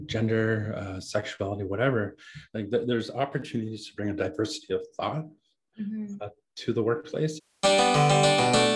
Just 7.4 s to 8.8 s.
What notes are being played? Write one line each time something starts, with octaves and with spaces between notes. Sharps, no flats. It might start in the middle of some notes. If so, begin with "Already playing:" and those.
G3 D4
B3
D3
G3
D4
B2
A3 D4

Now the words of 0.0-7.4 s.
gender uh, sexuality whatever like th- there's opportunities to bring a diversity of thought mm-hmm. uh, to the workplace